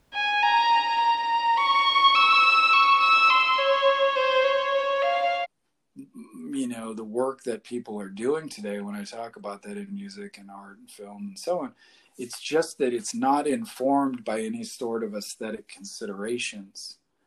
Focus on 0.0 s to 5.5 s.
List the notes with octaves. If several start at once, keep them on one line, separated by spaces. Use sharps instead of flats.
G#5
A#5
A#5
C#6
E6
C#6
E6
C6
C#5
C5
C#5
F5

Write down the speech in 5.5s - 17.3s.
you know the work that people are doing today when i talk about that in music and art and film and so on it's just that it's not informed by any sort of aesthetic considerations.